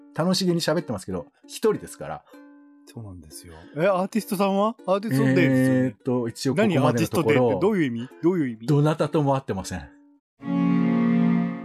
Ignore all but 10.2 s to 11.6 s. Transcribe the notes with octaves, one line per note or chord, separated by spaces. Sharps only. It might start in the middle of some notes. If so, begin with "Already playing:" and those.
C#3 F3 A#3 C#4